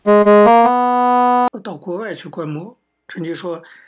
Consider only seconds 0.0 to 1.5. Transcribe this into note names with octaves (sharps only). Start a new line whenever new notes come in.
G#3
G#3
A#3
B3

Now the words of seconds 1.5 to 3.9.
到国外去观摩，陈菊说，